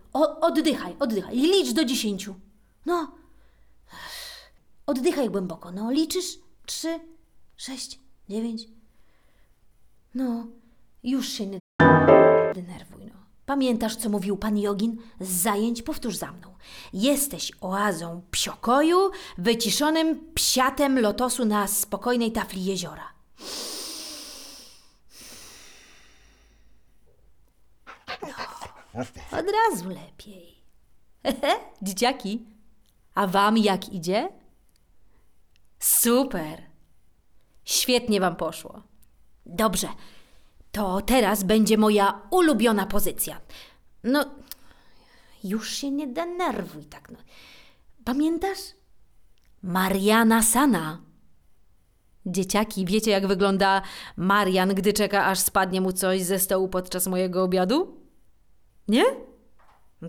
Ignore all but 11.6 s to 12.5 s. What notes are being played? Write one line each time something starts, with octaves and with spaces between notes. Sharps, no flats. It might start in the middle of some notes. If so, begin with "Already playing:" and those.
F#2 D#3 E3 B3 G6 A6
E4 G4 A4 C5 C#5 D#5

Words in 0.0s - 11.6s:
o, oddychaj, oddychaj. Licz do dziesięciu. No. Oddychaj głęboko. No, liczysz? Trzy, sześć, dziewięć. No, już się nie